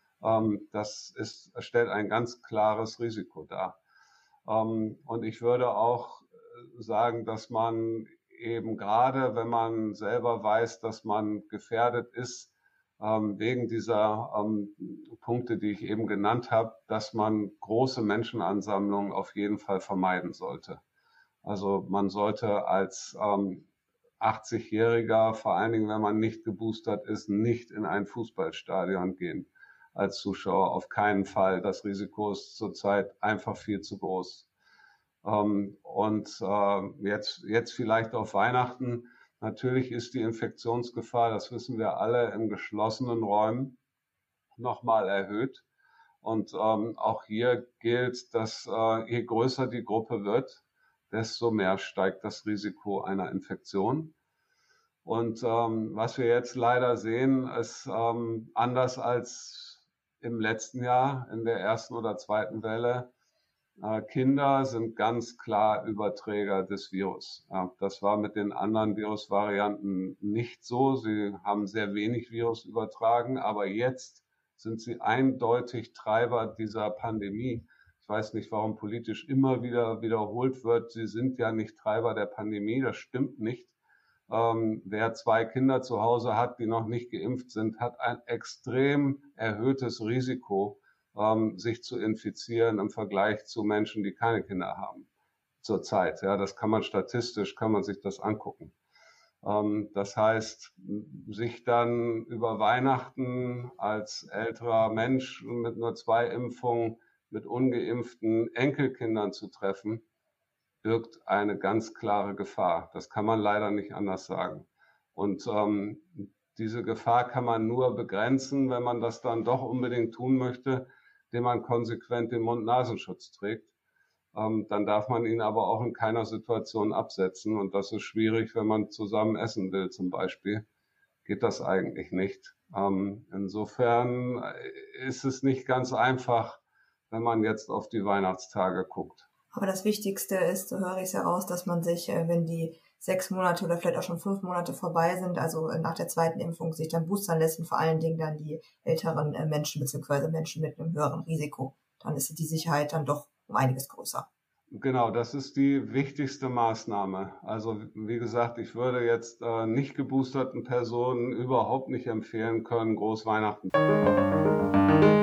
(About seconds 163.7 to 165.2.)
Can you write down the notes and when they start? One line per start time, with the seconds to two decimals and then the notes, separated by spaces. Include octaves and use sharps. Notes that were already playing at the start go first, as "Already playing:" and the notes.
163.74 D#3 C#5
163.89 G#3
164.02 G2 C5
164.17 G2 C#5
164.32 D#3 C#5
164.45 G#3 A#4
164.59 G2
164.74 G2
164.88 D#3
165.02 G#3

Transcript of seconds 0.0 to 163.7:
Ähm, das ist, stellt ein ganz klares Risiko dar. Ähm, und ich würde auch äh, sagen, dass man eben gerade, wenn man selber weiß, dass man gefährdet ist, ähm, wegen dieser ähm, Punkte, die ich eben genannt habe, dass man große Menschenansammlungen auf jeden Fall vermeiden sollte. Also man sollte als ähm, 80-Jähriger, vor allen Dingen, wenn man nicht geboostert ist, nicht in ein Fußballstadion gehen als Zuschauer. Auf keinen Fall. Das Risiko ist zurzeit einfach viel zu groß. Ähm, und äh, jetzt, jetzt vielleicht auf Weihnachten. Natürlich ist die Infektionsgefahr, das wissen wir alle, in geschlossenen Räumen nochmal erhöht. Und ähm, auch hier gilt, dass äh, je größer die Gruppe wird, desto mehr steigt das Risiko einer Infektion. Und ähm, was wir jetzt leider sehen, ist ähm, anders als im letzten Jahr in der ersten oder zweiten Welle. Äh, Kinder sind ganz klar Überträger des Virus. Das war mit den anderen Virusvarianten nicht so. Sie haben sehr wenig Virus übertragen, aber jetzt sind sie eindeutig Treiber dieser Pandemie. Ich weiß nicht, warum politisch immer wieder wiederholt wird, sie sind ja nicht Treiber der Pandemie. Das stimmt nicht. Ähm, wer zwei Kinder zu Hause hat, die noch nicht geimpft sind, hat ein extrem erhöhtes Risiko, ähm, sich zu infizieren im Vergleich zu Menschen, die keine Kinder haben zurzeit. Ja, das kann man statistisch, kann man sich das angucken. Ähm, das heißt, sich dann über Weihnachten als älterer Mensch mit nur zwei Impfungen mit ungeimpften Enkelkindern zu treffen, birgt eine ganz klare Gefahr. Das kann man leider nicht anders sagen. Und ähm, diese Gefahr kann man nur begrenzen, wenn man das dann doch unbedingt tun möchte, indem man konsequent den Mund-Nasenschutz trägt. Ähm, dann darf man ihn aber auch in keiner Situation absetzen. Und das ist schwierig, wenn man zusammen essen will zum Beispiel. Geht das eigentlich nicht. Ähm, insofern ist es nicht ganz einfach, wenn man jetzt auf die Weihnachtstage guckt. Aber das Wichtigste ist, so höre ich es heraus, dass man sich, äh, wenn die sechs Monate oder vielleicht auch schon fünf Monate vorbei sind, also äh, nach der zweiten Impfung sich dann boostern lässt und vor allen Dingen dann die älteren äh, Menschen beziehungsweise Menschen mit einem höheren Risiko. Dann ist die Sicherheit dann doch um einiges größer. Genau, das ist die wichtigste Maßnahme. Also wie gesagt, ich würde jetzt äh, nicht geboosterten Personen überhaupt nicht empfehlen können, Großweihnachten